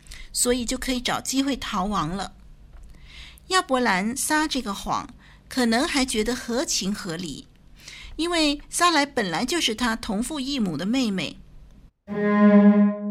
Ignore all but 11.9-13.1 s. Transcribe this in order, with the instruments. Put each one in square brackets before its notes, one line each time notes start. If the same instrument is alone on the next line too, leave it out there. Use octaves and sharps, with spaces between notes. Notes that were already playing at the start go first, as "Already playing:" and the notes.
[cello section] G#3